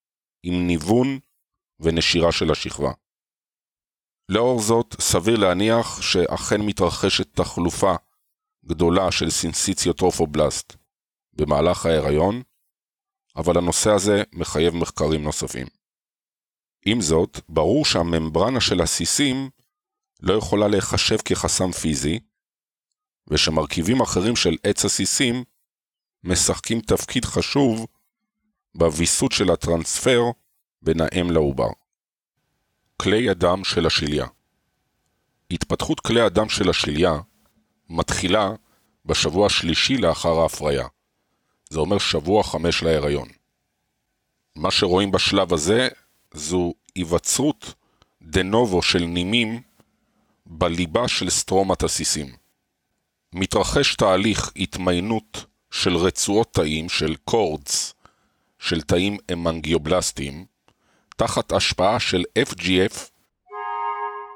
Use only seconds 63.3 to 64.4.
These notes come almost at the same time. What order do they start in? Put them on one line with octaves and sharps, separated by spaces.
F#5 G#4 C6 A#5